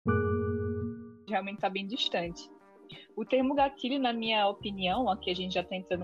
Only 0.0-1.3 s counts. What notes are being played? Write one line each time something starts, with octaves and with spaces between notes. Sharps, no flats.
F#2 A2 A#3 G#4 D6 F#6